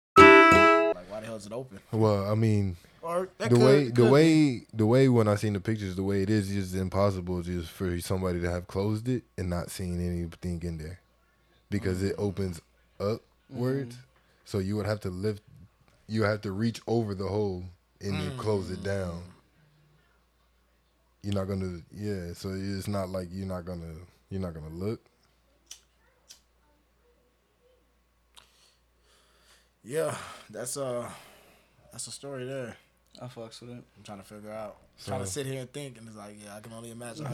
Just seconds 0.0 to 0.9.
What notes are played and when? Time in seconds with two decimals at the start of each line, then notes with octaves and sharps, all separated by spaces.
0.17 D4 E4 G4 E6
0.51 G#4 E5